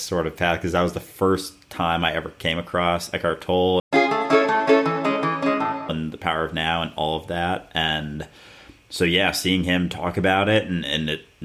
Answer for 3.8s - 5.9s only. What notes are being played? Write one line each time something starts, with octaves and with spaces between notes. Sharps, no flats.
C#4 F4 G#4
A3
C#4 E4 A4 C#5
A3
C#4 E4 A4 C#5
E3
G#3 C#4
E3
G#3 C#4
A2